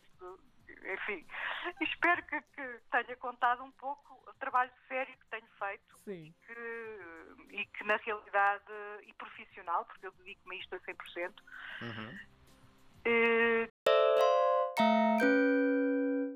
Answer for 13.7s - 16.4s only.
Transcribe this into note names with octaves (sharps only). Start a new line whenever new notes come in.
A4 C5 D5 E5 E6
C5 D5 F5 C6
A3 E5 F5 A#5 C#7
C#4 B4 G6 D7